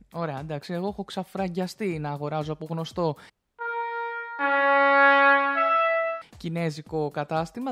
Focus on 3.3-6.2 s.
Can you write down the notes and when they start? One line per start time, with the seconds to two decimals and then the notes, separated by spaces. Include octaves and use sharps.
3.60 A#4
4.40 C#4
5.56 E5